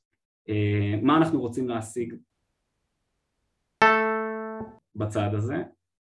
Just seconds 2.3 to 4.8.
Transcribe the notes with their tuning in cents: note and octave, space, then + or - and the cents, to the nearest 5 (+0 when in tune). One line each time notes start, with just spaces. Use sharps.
A3 +0 A4 +0